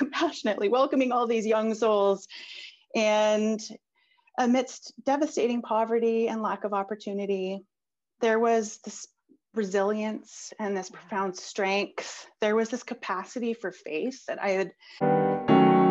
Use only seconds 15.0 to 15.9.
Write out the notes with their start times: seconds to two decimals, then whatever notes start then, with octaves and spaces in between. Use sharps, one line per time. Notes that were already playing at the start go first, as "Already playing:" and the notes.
Already playing: D#3 G3 B3 D4
15.48 D#3 F#3 A3 C#4